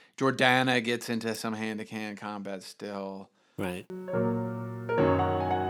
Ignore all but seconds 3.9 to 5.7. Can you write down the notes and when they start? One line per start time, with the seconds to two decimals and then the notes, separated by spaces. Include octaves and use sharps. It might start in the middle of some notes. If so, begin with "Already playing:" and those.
Already playing: F#3
4.08 C#5
4.13 A#2 F#3 A#4
4.89 A#4
4.98 F#2 D#3 F#3 C#5
5.19 F#5
5.40 G#5
5.51 F#5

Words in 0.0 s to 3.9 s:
Jordana gets into some hand-to-hand combat still Right.